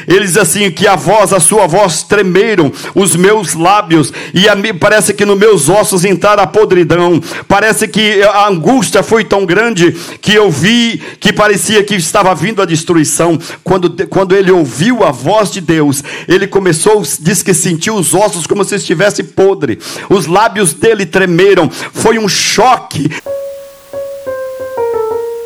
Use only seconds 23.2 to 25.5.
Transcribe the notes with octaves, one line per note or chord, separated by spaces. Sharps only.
C#5
C#5
C5
C5
A#4
A4
A#4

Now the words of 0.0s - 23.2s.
ele diz assim que a voz, a sua voz tremeram os meus lábios e a parece que nos meus ossos entraram a podridão. Parece que a angústia foi tão grande que eu vi que parecia que estava vindo a destruição. Quando, quando ele ouviu a voz de Deus, ele começou, diz que sentiu os ossos como se estivesse podre. Os lábios dele tremeram. Foi um choque.